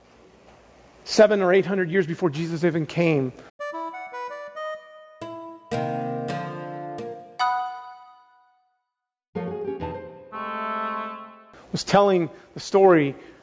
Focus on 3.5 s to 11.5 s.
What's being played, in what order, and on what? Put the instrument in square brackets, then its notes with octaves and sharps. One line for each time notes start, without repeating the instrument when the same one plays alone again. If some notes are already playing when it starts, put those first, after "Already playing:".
[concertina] D5
E4
F#5
B4
D5
D#5
[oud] E4
C3 D#3 A#3
D3 F3
A#3
[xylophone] F#5 B5 D#6 F#6
[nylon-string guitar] F3 A3 F4 A4 A#4 C#5
F#4 G#4
C#4 G4
E2 B2 B3 D#4 A5
C5
[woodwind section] C3 G#3 A3